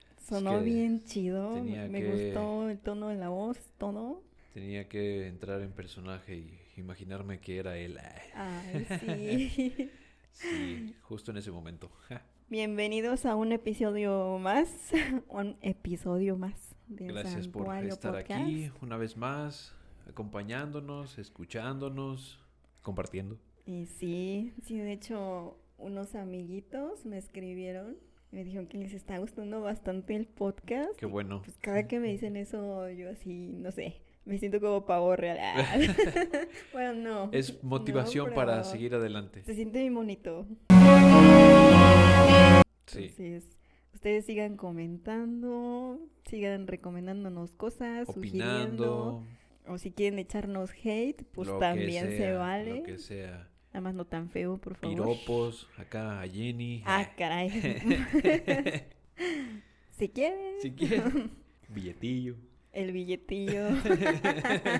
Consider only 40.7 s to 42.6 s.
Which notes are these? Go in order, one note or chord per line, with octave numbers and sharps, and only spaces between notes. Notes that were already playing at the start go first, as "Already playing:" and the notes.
Already playing: A#2 F#3
C#4
D#2 D#3 F#3 C#4
F#2 F3
F#2 F3 C#4